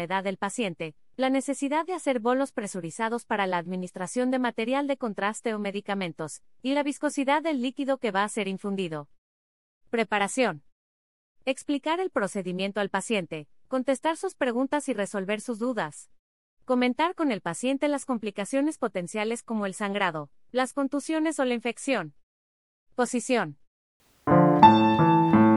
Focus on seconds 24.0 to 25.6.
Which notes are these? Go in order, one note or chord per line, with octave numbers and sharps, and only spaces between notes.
D3 F3
A2 A5
E3
A2